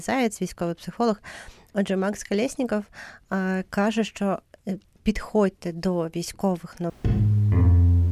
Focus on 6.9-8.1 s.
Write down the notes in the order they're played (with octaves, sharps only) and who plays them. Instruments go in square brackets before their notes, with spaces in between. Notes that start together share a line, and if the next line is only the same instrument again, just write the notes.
[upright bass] G#2
F2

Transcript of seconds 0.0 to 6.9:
Заєць, військовий психолог. Отже, Макс Колєсніков е, каже, що підходьте до військових на